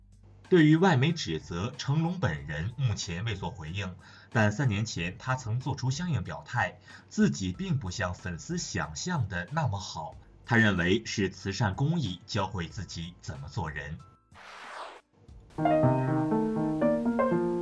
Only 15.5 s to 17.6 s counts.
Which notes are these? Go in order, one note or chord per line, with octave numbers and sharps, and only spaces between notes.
D#3
F5
D#5
C3
D#3
A3
D#3
A#3 D5
A#3
C5
F3